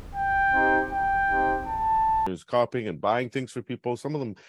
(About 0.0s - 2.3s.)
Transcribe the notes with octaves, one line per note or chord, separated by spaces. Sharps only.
G5
C4 D#4 G4
G5
C4 D#4 G4
A5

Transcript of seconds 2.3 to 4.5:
is copying and buying things for people some of them